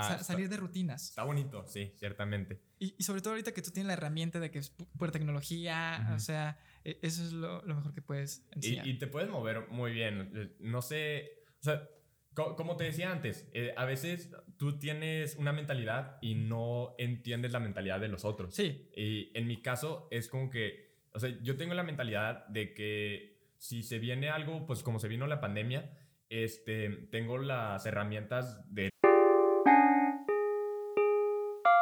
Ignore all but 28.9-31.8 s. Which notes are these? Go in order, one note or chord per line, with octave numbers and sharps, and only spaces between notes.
F4 G4 G#4 D5 G5
C#4 D4 F#5 G#5 A#6 C7
G#4
G#4
F5 D6 F6